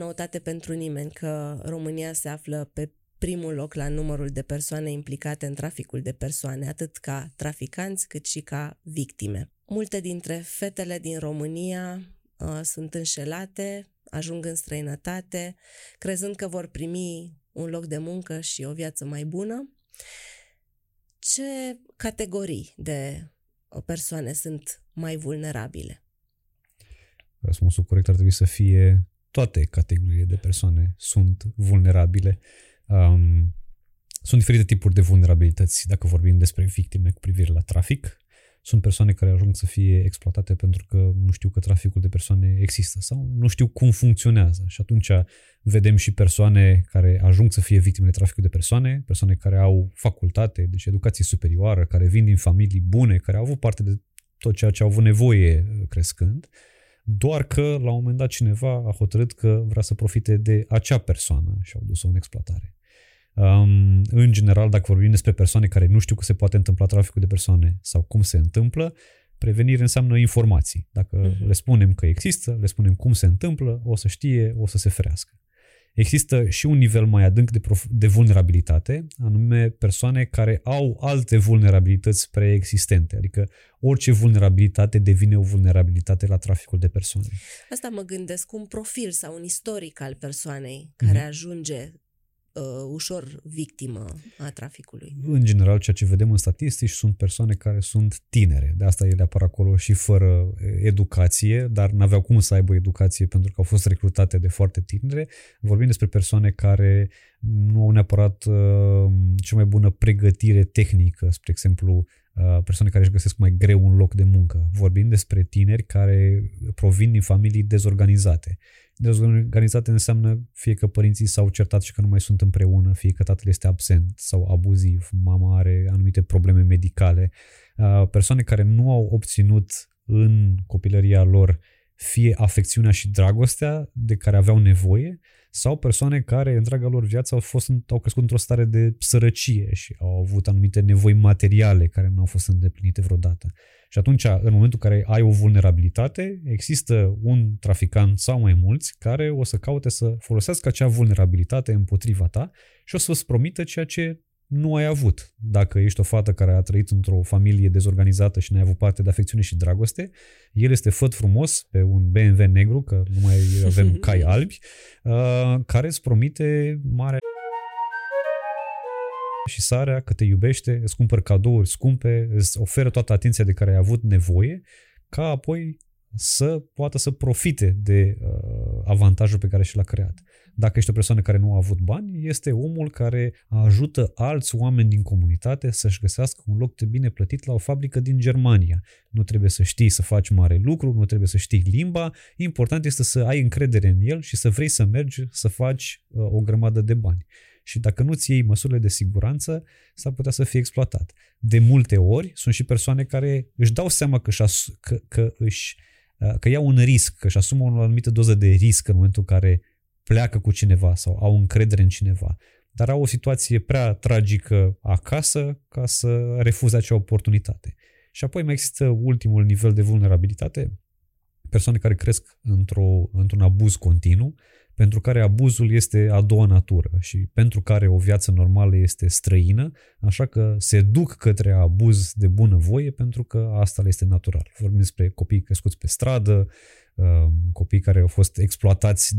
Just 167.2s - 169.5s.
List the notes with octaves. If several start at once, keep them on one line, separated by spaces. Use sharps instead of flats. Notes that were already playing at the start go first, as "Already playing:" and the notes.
A#4
F#5
A#5
A#5
G6
C#5
D#5
G#5
A5
B4
C6
A#5